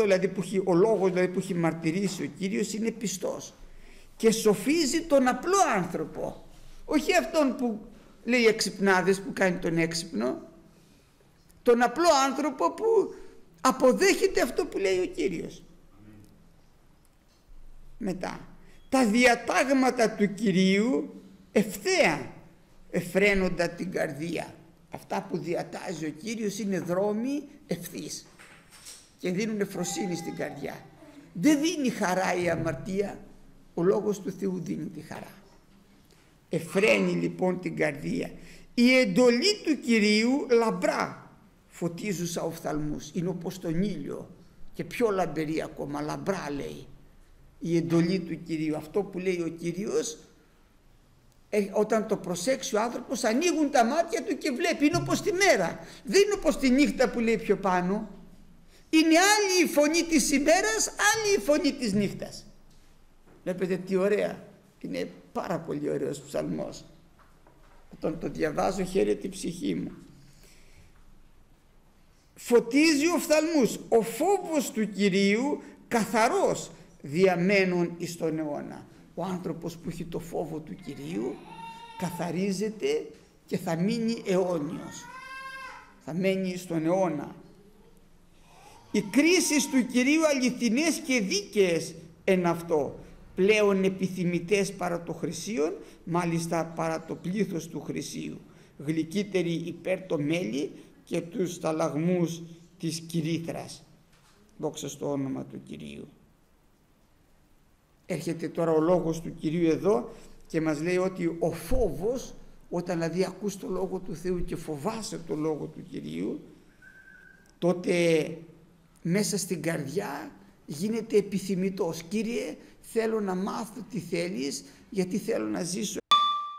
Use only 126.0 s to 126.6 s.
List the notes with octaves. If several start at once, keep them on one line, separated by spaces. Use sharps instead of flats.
D6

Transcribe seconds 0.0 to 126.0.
δηλαδή που έχει, ο λόγος δηλαδή που έχει μαρτυρήσει ο Κύριος είναι πιστός. Και σοφίζει τον απλό άνθρωπο. Όχι αυτόν που λέει εξυπνάδες που κάνει τον έξυπνο. Τον απλό άνθρωπο που αποδέχεται αυτό που λέει ο Κύριος. Μετά τα διατάγματα του Κυρίου ευθέα εφραίνοντα την καρδία. Αυτά που διατάζει ο Κύριος είναι δρόμοι ευθύς και δίνουν εφροσύνη στην καρδιά. Δεν δίνει χαρά η αμαρτία ο λόγος του Θεού δίνει τη χαρά. Εφραίνει λοιπόν την καρδία. Η εντολή του Κυρίου λαμπρά φωτίζουσα οφθαλμούς. Είναι όπως τον ήλιο και πιο λαμπερή ακόμα λαμπρά λέει η εντολή του Κυρίου. Αυτό που λέει ο Κύριος ε, όταν το προσέξει ο άνθρωπος ανοίγουν τα μάτια του και βλέπει. Είναι όπως τη μέρα. Δεν είναι όπως τη νύχτα που λέει πιο πάνω. Είναι άλλη η φωνή της ημέρας άλλη η φωνή της νύχτας. Βλέπετε τι ωραία. Είναι πάρα πολύ ωραίος ψαλμός. Όταν το διαβάζω χαίρεται η ψυχή μου. Φωτίζει ο φθαλμούς ο φόβος του Κυρίου καθαρός διαμένουν εις τον αιώνα. Ο άνθρωπος που έχει το φόβο του Κυρίου καθαρίζεται και θα μείνει αιώνιος. Θα μένει στον αιώνα. Οι κρίσεις του Κυρίου αληθινές και δίκαιες εν αυτό. Πλέον επιθυμητές παρά το χρυσίον μάλιστα παρά το πλήθος του χρυσίου. Γλυκύτερη υπέρ το μέλι και τους ταλαγμούς της κυρίθρας δόξα στο όνομα του Κυρίου έρχεται τώρα ο λόγος του Κυρίου εδώ και μας λέει ότι ο φόβος όταν δηλαδή ακούς το Λόγο του Θεού και φοβάσαι το Λόγο του Κυρίου τότε μέσα στην καρδιά γίνεται επιθυμητός. Κύριε θέλω να μάθω τι θέλεις γιατί θέλω να ζήσω